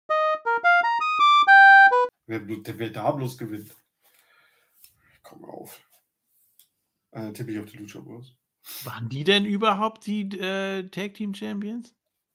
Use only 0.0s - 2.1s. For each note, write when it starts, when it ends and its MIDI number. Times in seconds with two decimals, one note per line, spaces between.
0.10 0.34 75
0.46 0.57 70
0.64 0.80 77
0.84 0.98 82
1.01 1.18 87
1.19 1.42 86
1.48 1.86 79
1.91 2.04 71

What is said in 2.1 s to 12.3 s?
Wer, wer da bloß gewinnt. Komm auf. Äh, tippe ich auf die Lucha Bros. Waren die denn überhaupt die äh, Tag Team Champions?